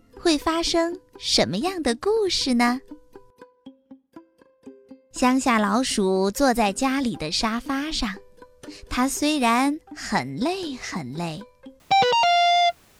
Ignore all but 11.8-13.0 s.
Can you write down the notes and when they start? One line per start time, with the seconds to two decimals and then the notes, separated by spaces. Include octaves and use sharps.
11.91 G5
12.02 B4
12.13 A#5
12.23 F5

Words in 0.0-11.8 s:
会发生。什么样的故事呢？乡下老鼠坐在家里的沙发上，它虽然很累很累，